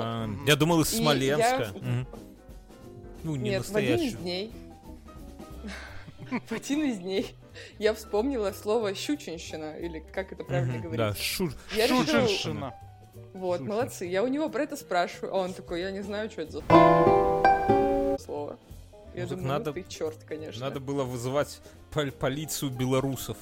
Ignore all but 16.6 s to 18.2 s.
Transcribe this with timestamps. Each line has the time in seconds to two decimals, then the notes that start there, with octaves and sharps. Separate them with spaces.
16.70 E3 D4 E4 F4
17.07 G4
17.45 G5
17.68 C#4 G4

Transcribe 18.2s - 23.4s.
слово. Я Ну, думаю, надо- ну ты черт, конечно. Надо было вызывать пол- полицию белорусов.